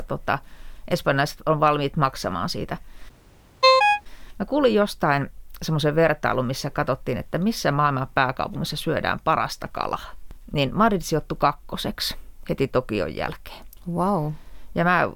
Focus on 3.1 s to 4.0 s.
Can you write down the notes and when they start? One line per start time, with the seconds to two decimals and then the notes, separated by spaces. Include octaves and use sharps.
3.63 C5
3.81 G#5